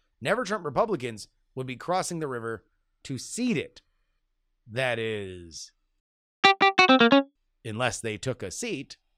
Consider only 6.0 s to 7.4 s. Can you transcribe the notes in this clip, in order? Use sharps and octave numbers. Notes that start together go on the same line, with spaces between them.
G4
G4
F#4
C4
A#3
C#4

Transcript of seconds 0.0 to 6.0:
Never Trump Republicans would be crossing the river to cede it. That is,